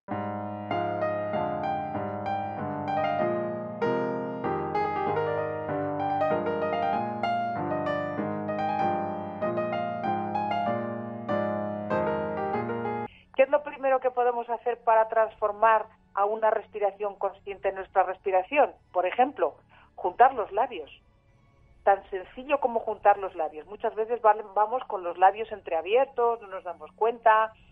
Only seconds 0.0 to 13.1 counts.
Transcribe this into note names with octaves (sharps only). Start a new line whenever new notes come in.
G#2 G3
G#2 F3 G#3 F5
D#5
F2 D3 G#3 F5
G5
G#2 G3
G5
G2 D3 G#3
G5
D#5
F5
A#2 F3 G#3 D#5
C3 F3 G#3 A#4
F2 D#3 G#3 G4
G#4
G#4
G4
G#2 D#3 G#3 G#4
A#4
D5
D#5
G2 D3 G3
G5
G5
D#5
G2 F3 G#3 A#4
A#4
D#5
F5
G5
A#2 G#3 G#5
F5
G2 D3 F3
D#5
D5
G#2 D#3 G#3
D#5
G5
G#5
G2 F3 G#3 G5
A#2 F3 G#3 D#5
D#5
F5
G#2 F3 G#3 G5
G#5
F5
A#2 G#3 D5
G#2 F3 G#3 D5
F2 D#3 G#3 C5
A#4
G4
A#2 G#3 G#4
A#4
G#4